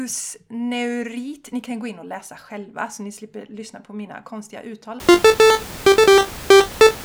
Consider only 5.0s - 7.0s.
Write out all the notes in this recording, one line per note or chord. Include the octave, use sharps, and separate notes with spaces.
F4
A4
A4
G4
A4
G4
G4
A4